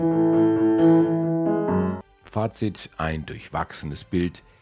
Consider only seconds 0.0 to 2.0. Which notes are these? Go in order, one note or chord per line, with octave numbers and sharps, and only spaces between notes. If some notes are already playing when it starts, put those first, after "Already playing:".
Already playing: E3
A2
A2
A2
E3
E3
E3
G#3
F#2